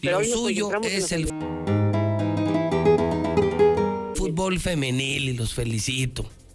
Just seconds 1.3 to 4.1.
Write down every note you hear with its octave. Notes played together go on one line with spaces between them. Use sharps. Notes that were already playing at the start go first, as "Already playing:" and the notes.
Already playing: D#3 D#4
E2
G#2 G4
G#2 E4
E3 D#4
D#4
E3 G4
E4
E2 G4
G#4
E2 E4
D#4
E2 E4
G#4
G4
E2
G#4
G3 A#4